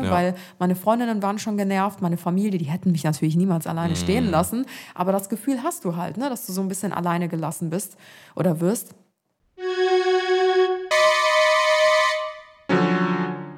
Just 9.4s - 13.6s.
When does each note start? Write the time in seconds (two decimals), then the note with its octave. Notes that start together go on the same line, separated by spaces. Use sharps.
9.56 F#4 G#6
10.91 D#5 B5 C6 D6 A6 C#7
12.69 D3 F3 F#3 C#4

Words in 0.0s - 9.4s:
Ja. Weil meine Freundinnen waren schon genervt, meine Familie, die hätten mich natürlich niemals alleine stehen Mhm. lassen. Aber das Gefühl hast du halt, ne? Dass du so ein bisschen alleine gelassen bist oder wirst.